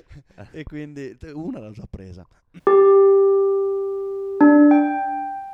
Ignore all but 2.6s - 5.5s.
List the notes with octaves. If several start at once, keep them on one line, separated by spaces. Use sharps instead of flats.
G4
D4
G5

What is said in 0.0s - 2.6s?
e quindi una l'ho già presa.